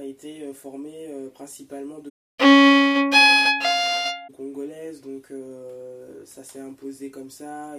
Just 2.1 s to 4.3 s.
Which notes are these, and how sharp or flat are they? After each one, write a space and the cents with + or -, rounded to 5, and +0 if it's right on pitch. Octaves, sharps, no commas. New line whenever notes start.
C#4 +5
G#5 +25
F5 +5